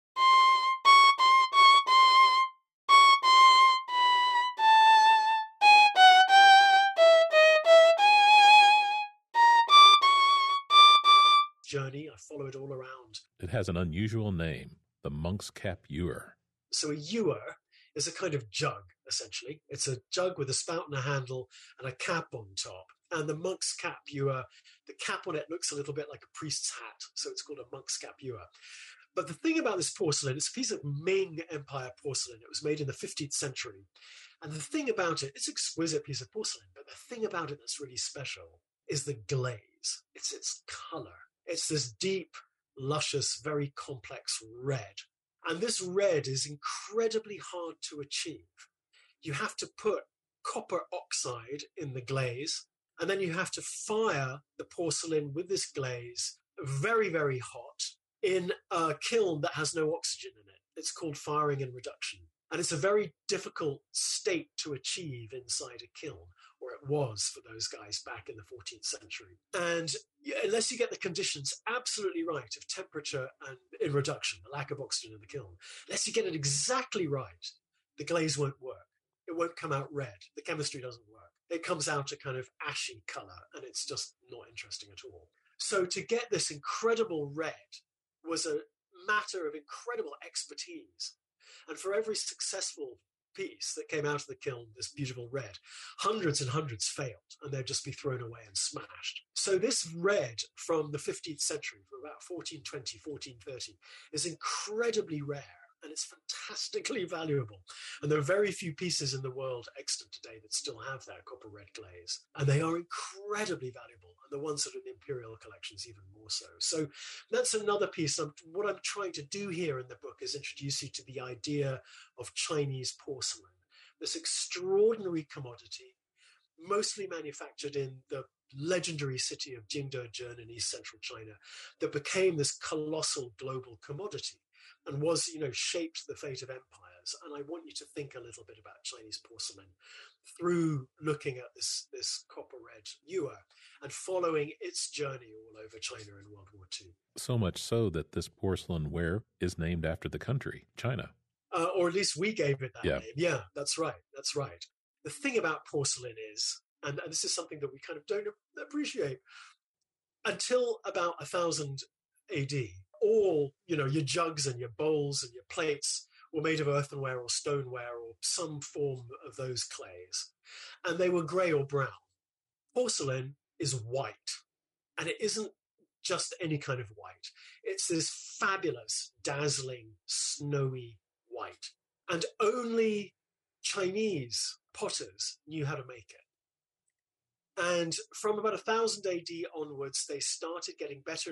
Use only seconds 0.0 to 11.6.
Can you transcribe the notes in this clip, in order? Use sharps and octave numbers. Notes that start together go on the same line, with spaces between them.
C6
C#6
C6
C#6
C6
C#6
C6
B5
A5
G#5
F#5
G5
E5
D#5
E5
G#5
A#5
D6
C#6
D6
D6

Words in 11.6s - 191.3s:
journey. I follow it all around. It has an unusual name, the monk's cap ewer. So a ewer is a kind of jug, essentially. It's a jug with a spout and a handle and a cap on top. And the monk's cap ewer, the cap on it looks a little bit like a priest's hat, so it's called a monk's cap ewer. But the thing about this porcelain, it's a piece of Ming Empire porcelain. It was made in the 15th century. And the thing about it, it's an exquisite piece of porcelain, but the thing about it that's really special is the glaze. It's its color. It's this deep, luscious, very complex red and this red is incredibly hard to achieve. You have to put copper oxide in the glaze, and then you have to fire the porcelain with this glaze very, very hot in a kiln that has no oxygen in it. It's called firing and reduction. And it's a very difficult state to achieve inside a kiln, or it was for those guys back in the 14th century. And unless you get the conditions absolutely right of temperature and in reduction, the lack of oxygen in the kiln, unless you get it exactly right, the glaze won't work. It won't come out red. The chemistry doesn't work. It comes out a kind of ashy color, and it's just not interesting at all. So to get this incredible red was a matter of incredible expertise and for every successful piece that came out of the kiln, this beautiful red, hundreds and hundreds failed and they'd just be thrown away and smashed. So this red from the 15th century, from about 1420, 1430, is incredibly rare and it's fantastically valuable. And there are very few pieces in the world extant today that still have that copper red glaze. And they are incredibly valuable. And the ones that are in the imperial collections, even more so. So that's another piece. What I'm trying to do here in the book is introduce you to the idea of Chinese porcelain, this extraordinary commodity, mostly manufactured in the legendary city of Jingdezhen in east central China, that became this colossal global commodity and was, you know, shaped the fate of empires. And I want you to think a little bit about Chinese porcelain through looking at this, this copper red ewer and following its journey all over China in World War II. So much so that this porcelain ware is named after the country, China. Uh, or at least we gave it that yeah. name. Yeah, that's right. That's right. The thing about porcelain is, and, and this is something that we kind of don't appreciate, until about a thousand AD, all, you know, your jugs and your bowls and your plates were made of earthenware or stoneware or some form of those clays. And they were grey or brown. Porcelain is white. And it isn't just any kind of white. It's this fabulous, dazzling, snowy white. And only Chinese potters knew how to make it. And from about 1000 AD onwards, they started getting better